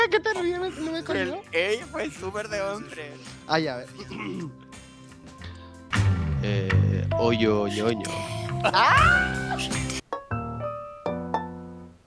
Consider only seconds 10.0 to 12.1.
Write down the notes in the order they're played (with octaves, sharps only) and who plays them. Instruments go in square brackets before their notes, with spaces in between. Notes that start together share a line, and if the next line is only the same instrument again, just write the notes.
[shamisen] C#5
[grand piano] D#1 A#3 E6
D5 D#6
[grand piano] F2 B3 [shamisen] D5
[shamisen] A5